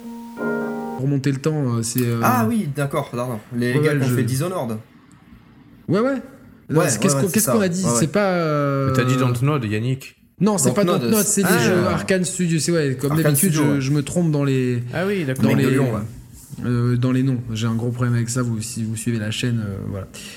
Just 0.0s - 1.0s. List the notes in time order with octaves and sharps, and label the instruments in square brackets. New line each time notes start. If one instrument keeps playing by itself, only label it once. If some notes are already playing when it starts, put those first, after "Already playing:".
Already playing: [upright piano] A#3 [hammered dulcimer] A#4
[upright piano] A#3 D4 G#4 C5 D#5 [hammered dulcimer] A#4
[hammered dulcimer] G4